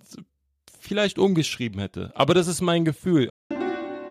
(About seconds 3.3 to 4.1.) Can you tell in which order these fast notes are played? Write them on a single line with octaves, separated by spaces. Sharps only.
D4 C4 F#4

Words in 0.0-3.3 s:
vielleicht umgeschrieben hätte. Aber das ist mein Gefühl.